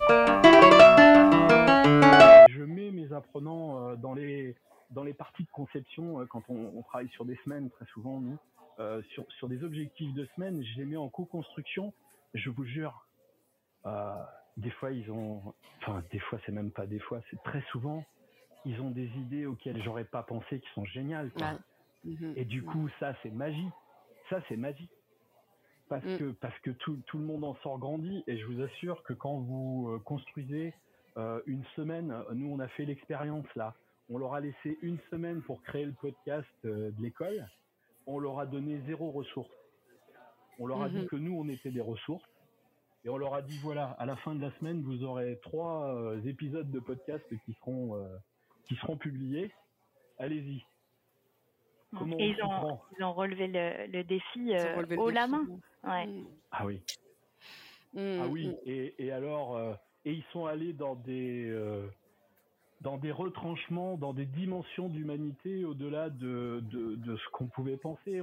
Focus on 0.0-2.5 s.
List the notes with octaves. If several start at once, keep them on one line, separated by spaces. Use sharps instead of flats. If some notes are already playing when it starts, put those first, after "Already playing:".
Already playing: D5
A#3
G2
E4 F#4
G4
F#3 C#5
D5
B2 E5
D4
G2
E3
A#3
C#4
D3
C#4
F#5
A#2 E5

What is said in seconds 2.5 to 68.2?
je mets mes apprenants dans les dans les parties de conception quand on, on, travaille sur des semaines très souvent nous sur sur des objectifs de semaine, je les mets en co-construction. Je vous jure, euh, des fois ils ont, enfin des fois c'est même pas des fois, c'est très souvent ils ont des idées auxquelles j'aurais pas pensé qui sont géniales. Mhm. Et du coup ça c'est magie, ça c'est magie. Parce mm. que parce que tout, tout le monde en sort grandi et je vous assure que quand vous euh, construisez euh, une semaine, nous on a fait l'expérience là, on leur a laissé une semaine pour créer le podcast euh, de l'école, on leur a donné zéro ressource. On leur a dit mhm. que nous on était des ressources et on leur a dit voilà, à la fin de la semaine, vous aurez trois euh, épisodes de podcast qui seront euh, qui seront publiés. Allez-y. Comment et ils, ont, ils ont relevé le, défi euh, haut la main. Ouais. Mm. Ah oui. Mm, ah oui. Et, et alors, et ils sont allés dans des dans des retranchements, dans des dimensions d'humanité au-delà de, de, de, ce qu'on pouvait penser.